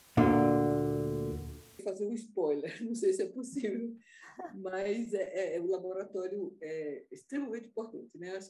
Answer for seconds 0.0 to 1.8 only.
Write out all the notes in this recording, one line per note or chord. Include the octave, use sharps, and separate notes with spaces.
D2 A#2 D3